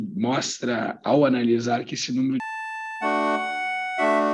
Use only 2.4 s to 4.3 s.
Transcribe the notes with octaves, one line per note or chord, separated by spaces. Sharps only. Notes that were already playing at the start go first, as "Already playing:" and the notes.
Already playing: A5
A3 D4 F#4 F#5
A3 D4 F#4 E5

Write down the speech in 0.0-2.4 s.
mostra, ao analisar, que esse número